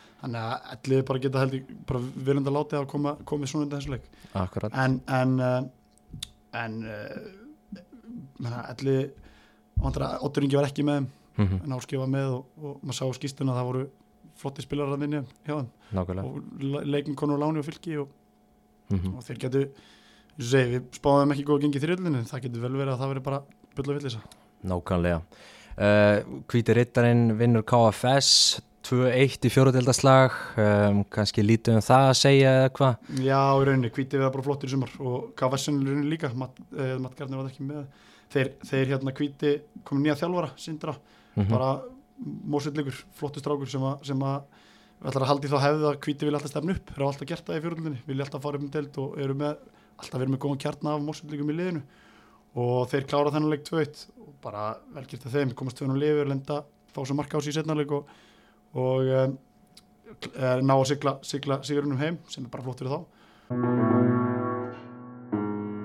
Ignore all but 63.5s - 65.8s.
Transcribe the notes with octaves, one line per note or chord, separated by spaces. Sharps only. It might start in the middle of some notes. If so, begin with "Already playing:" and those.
Already playing: B2
B2
A2
B2
G#2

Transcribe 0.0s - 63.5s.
Þannig að allir bara geta held ég bara viljandi að láta að koma, komið svona undan þessu leik. Akkurat, en en uh, en uh, allir Otur Ingi var ekki með þeim mm en áskifa með og, og maður sá á skýstuna að það voru flotti spilarar að vinni hjá þeim. Nákvæmlega. Og le- leikum konu og láni og fylki og, mm og þeir og segi, við spáðum ekki góð að gengi þrjöldinu það getur vel verið að það veri bara bulla villisa. Nákvæmlega. Uh, Hvíti Rittarinn vinnur KFS 2-1 í fjóruðeldaslag um, kannski lítið um það að segja eða hvað? Já, í rauninni, hvítið við það bara flottir í sumar og KFSN í rauninni líka Matt, eh, Matt Gardner var ekki með. Þeir, þeir hérna hvíti komið nýja þjálfara Sindra, mm bara mósveitleikur, flottur strákur sem að, sem að við ætlar að haldi þá hefði að hvíti vilja alltaf stefna upp, eru alltaf gert það í fjórundinni vilja alltaf fara um deild og eru með alltaf verið með góðan kjarna af mósveitleikum í liðinu. Og þeir klára þennan leik 2-1 og bara velgjert að þeim, komast tvöðan og lifur lenda, fá svo marka á í setnarleik og, og um, ná að sigla, sigla sigurunum heim sem er bara flott fyrir þá.